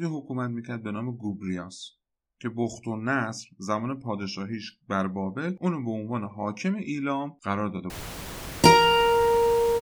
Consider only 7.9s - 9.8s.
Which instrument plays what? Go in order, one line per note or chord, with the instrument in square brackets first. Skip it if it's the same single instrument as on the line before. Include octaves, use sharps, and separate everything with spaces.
[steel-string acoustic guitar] A#4 A#5